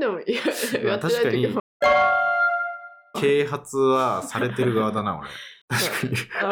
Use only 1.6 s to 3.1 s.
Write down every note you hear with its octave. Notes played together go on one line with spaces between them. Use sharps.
D5 F5 F#5 C#6